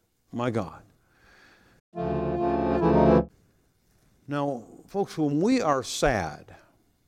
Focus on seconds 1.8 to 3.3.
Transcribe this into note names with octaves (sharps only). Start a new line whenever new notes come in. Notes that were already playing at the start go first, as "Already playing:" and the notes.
D2 C#3 F3 A3 F4
D2 C#3 F3 A3
F4
D2 C#3 E3 F3 A3 E4
D#4
E3 E4